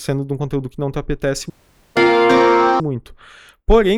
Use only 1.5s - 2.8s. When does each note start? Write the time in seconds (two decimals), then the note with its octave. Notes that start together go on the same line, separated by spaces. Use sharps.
1.97 A#3 C4 F4 F5
2.29 C4 C#5 A#5 D6